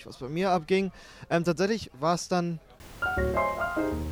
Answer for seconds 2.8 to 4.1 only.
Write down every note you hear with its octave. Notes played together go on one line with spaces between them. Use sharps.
F#5 F6
D1 F#4 C#5 A#6
C5 C#5 D#5 E5 G#5 C6
E5 F5 G5 C6 D#6 F6
D#4 G4 G#4 C5
D#2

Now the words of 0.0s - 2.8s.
was bei mir abging. Ähm, tatsächlich war es dann,